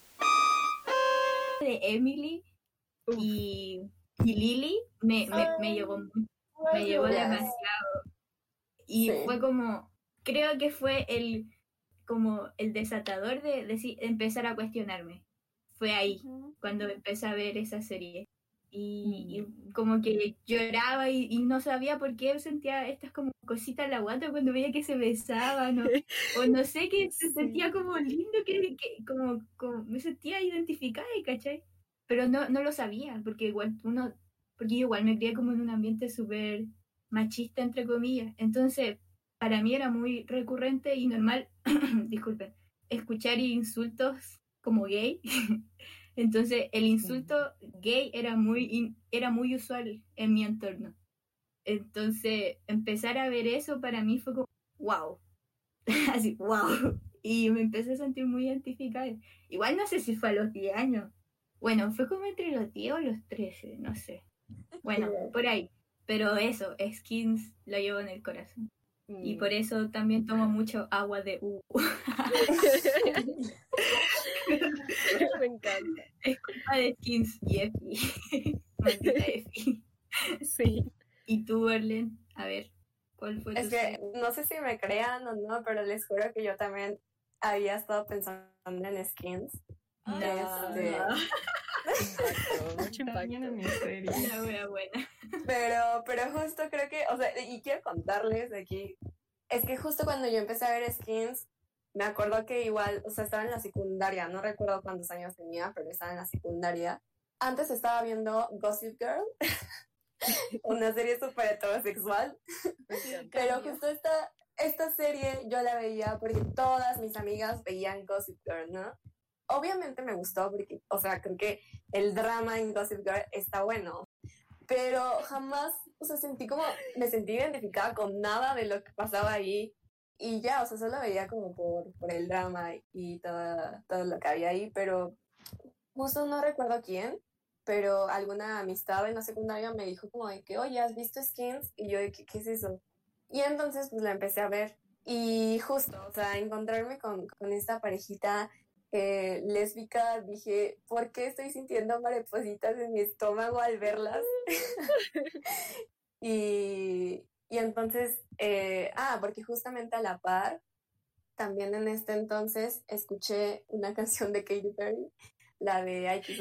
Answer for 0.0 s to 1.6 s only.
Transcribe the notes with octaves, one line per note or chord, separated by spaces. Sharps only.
D6 D#6
C5 C#5